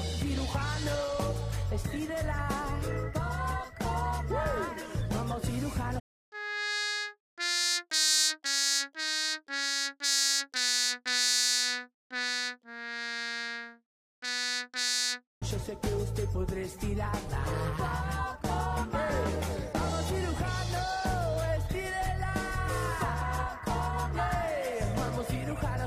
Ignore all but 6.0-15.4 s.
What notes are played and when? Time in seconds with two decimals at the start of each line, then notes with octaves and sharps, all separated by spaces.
6.35 G#4
7.40 F4
7.92 D#4
8.45 C#4
8.97 D#4
9.50 C#4
10.03 C#4
10.55 B3
11.08 B3
12.13 B3
12.66 A#3
14.24 B3
14.75 B3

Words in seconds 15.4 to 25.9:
yo sé que usted podrá estirarla Vamos cirujano, estírela. Hey, Vamos cirujano,